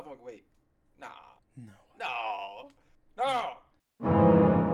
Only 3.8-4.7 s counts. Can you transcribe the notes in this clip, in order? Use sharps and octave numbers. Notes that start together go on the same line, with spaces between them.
A1 F2 G#2 C#3 E3 A#3